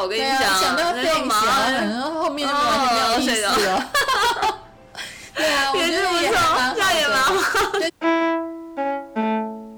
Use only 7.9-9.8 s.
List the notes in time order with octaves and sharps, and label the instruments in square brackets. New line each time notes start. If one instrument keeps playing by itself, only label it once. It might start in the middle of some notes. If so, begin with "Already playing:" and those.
[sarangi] E4
C#4
A3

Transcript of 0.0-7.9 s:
我跟你讲，想到 thanks，然后后面就完全没有意思了。对啊，我觉得也蛮好的。